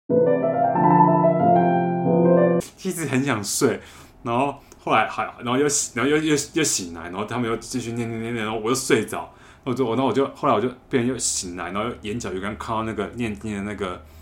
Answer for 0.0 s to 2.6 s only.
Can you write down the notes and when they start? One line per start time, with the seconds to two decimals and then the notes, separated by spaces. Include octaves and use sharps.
0.09 C3 E3 A3 C4 B4
0.26 D5
0.42 E5
0.54 F5
0.64 G5
0.74 D3 F3 A3 D4 A5
0.84 B5
0.90 A5
0.99 B5
1.07 E5
1.23 E5
1.40 C3 F3 A3 E4 F5
1.56 G5
2.04 C3 F3 B3 E4
2.25 C5
2.37 D5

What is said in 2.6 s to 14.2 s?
一直很想睡，然后后来还然后又然后又又又醒来，然后他们又继续念念念念，然后我又睡着，我就我然后我就后来我就变成又醒来，然后眼角就刚看到那个念经的那个